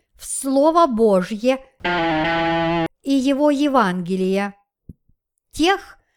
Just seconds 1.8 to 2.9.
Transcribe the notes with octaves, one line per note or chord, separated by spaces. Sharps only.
F3
E3
D#3
E3